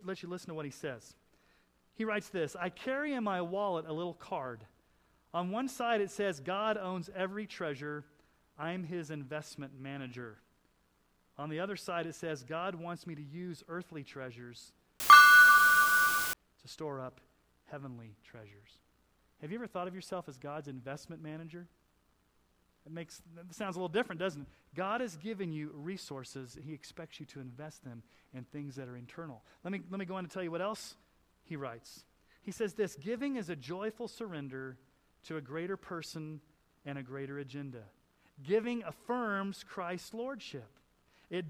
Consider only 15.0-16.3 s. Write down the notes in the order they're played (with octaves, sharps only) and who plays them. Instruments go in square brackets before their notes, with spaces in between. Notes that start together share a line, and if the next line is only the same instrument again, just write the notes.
[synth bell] D6 F#6